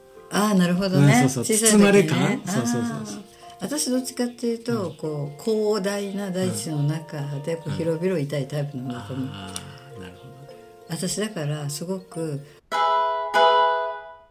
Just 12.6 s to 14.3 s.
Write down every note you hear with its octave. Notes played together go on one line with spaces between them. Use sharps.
G#4 B4 E5
G#4 B4 E5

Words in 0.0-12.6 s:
ああなるほどね、うんそうそう。包まれ感。そうそうそうそう私どっちかっていうと、こう広大な大地の中でこう広々いたいタイプなんだと思う、なるほどね。私だからすごく